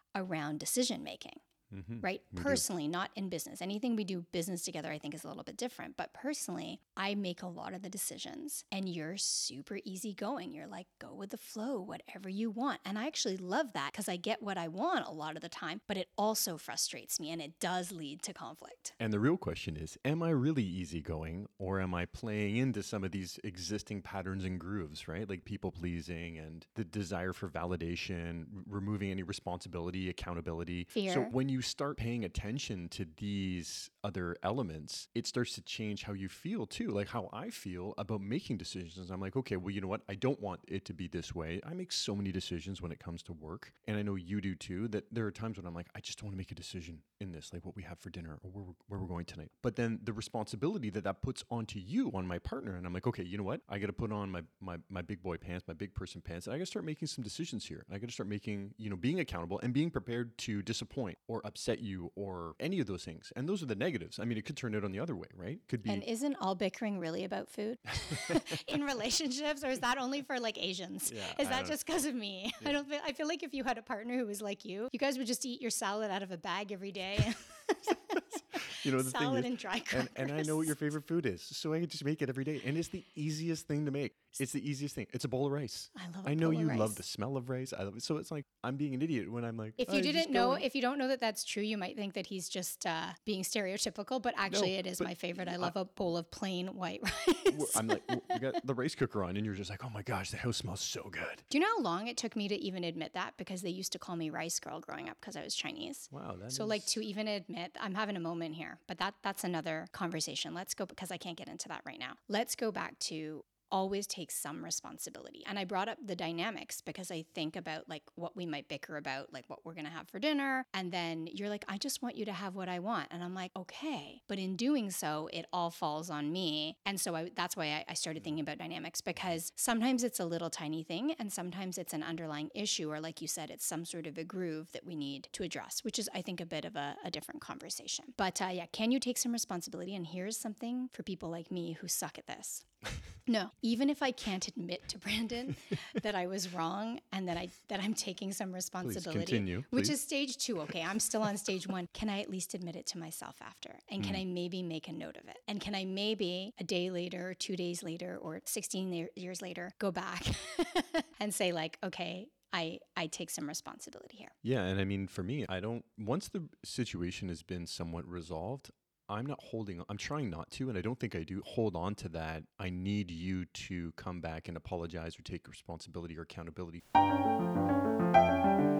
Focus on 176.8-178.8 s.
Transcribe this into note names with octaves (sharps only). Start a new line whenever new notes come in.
G2 G5 A#5
C#4
A3
F3
G2
C#4
A3
F3
F2 E5 G5
C#4
G3
D3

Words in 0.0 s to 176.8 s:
around decision making. Mm-hmm. right? We personally, do. not in business. Anything we do business together, I think, is a little bit different. But personally, I make a lot of the decisions, and you're super easygoing. You're like, go with the flow, whatever you want. And I actually love that because I get what I want a lot of the time, but it also frustrates me and it does lead to conflict. And the real question is Am I really easygoing, or am I playing into some of these existing patterns and grooves, right? Like people pleasing and the desire for validation, r- removing any responsibility, accountability. Fear. So when you you start paying attention to these other elements, it starts to change how you feel too. Like how I feel about making decisions. I'm like, okay, well, you know what? I don't want it to be this way. I make so many decisions when it comes to work. And I know you do too, that there are times when I'm like, I just don't want to make a decision in this, like what we have for dinner or where we're, where we're going tonight. But then the responsibility that that puts onto you, on my partner, and I'm like, okay, you know what? I got to put on my, my, my big boy pants, my big person pants. And I got to start making some decisions here. And I got to start making, you know, being accountable and being prepared to disappoint or upset you or any of those things. And those are the negatives. I mean, it could turn out on the other way, right? Could be. And isn't all bickering really about food in relationships, or is that only for like Asians? Yeah, is that just because of me? Yeah. I don't feel. I feel like if you had a partner who was like you, you guys would just eat your salad out of a bag every day. you know the salad thing and dry and, and, I know what your favorite food is, so I can just make it every day, and it's the easiest thing to make. It's the easiest thing. It's a bowl of rice. I love. I know you rice. love the smell of rice. I love it. So it's like I'm being an idiot when I'm like. If you didn't know, if you don't know that that's true, you might think that he's just uh, being stereotypical. But actually, no, it is my favorite. I love I, a bowl of plain white rice. I'm like, you got the rice cooker on, and you're just like, oh my gosh, the house smells so good. Do you know how long it took me to even admit that? Because they used to call me rice girl growing up because I was Chinese. Wow. so is... like to even admit, I'm having a moment here, but that that's another conversation. Let's go because I can't get into that right now. Let's go back to always takes some responsibility. And I brought up the dynamics because I think about like what we might bicker about, like what we're going to have for dinner. And then you're like, I just want you to have what I want. And I'm like, okay. But in doing so, it all falls on me. And so I, that's why I, I started thinking about dynamics because sometimes it's a little tiny thing and sometimes it's an underlying issue, or like you said, it's some sort of a groove that we need to address, which is, I think, a bit of a, a different conversation. But uh, yeah, can you take some responsibility? And here's something for people like me who suck at this. no, even if I can't admit to Brandon that I was wrong and that I that I'm taking some responsibility, please continue, please. which is stage two. Okay, I'm still on stage one. Can I at least admit it to myself after? And can mm. I maybe make a note of it? And can I maybe a day later, two days later, or 16 years later, go back and say like, okay, I I take some responsibility here. Yeah, and I mean for me, I don't once the situation has been somewhat resolved, I'm not holding, I'm trying not to, and I don't think I do hold on to that. I need you to come back and apologize or take responsibility or accountability.